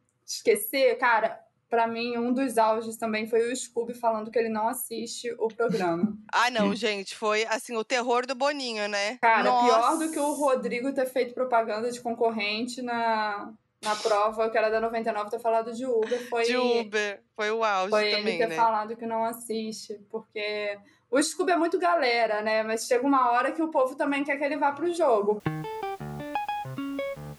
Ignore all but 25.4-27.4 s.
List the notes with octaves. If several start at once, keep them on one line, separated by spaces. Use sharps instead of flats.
D#3
A4
G4
D2
D4
G#5
G#5
C3
C#4
C#5
D2